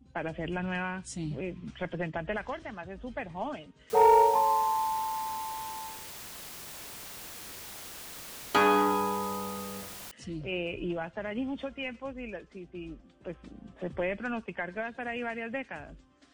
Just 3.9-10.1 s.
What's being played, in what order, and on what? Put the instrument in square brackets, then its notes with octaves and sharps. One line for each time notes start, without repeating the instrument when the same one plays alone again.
[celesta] A4 A#4 C#5 F#5 A5 A#5
A5 C6
[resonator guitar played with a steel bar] G2 [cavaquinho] G#4